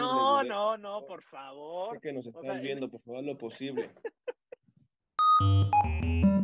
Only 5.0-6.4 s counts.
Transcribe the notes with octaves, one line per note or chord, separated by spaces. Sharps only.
D#6
G2
G#5
D#2
E2
G3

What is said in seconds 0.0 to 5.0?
No, Gudera. no, no, por favor. Sé que nos O estás sea, el- viendo, por favor, lo posible.